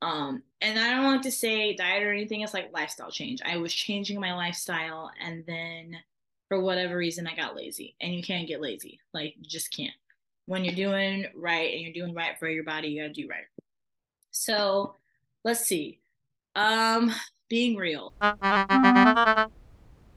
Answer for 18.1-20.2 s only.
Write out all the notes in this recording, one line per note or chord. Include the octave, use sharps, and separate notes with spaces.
G#3
G3
G#3
G3
G3
C4
G3 B3
G3
A3
A#3
A3
A3